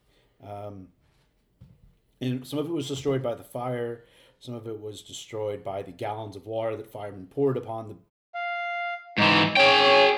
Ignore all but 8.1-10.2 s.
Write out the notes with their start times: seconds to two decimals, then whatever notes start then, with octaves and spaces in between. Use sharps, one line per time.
8.35 F5
9.18 G#2 E3 D#4
9.56 C#4 G#4 C#5 G5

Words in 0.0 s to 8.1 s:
Um, and some of it was destroyed by the fire, some of it was destroyed by the gallons of water that firemen poured upon the,